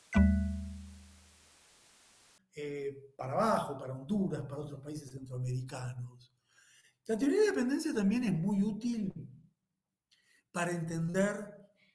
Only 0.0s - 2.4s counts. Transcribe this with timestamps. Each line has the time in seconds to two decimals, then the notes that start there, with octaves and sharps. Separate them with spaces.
0.13 D#2 G3 A3 E5 F#6 B6